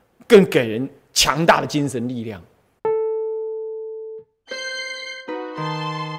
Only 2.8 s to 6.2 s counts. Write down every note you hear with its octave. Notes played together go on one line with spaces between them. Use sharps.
A4
C5 G6 C7
D#4 F#4 B4
D#3 A5 C6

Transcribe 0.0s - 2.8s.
更给人。强大的精神力量，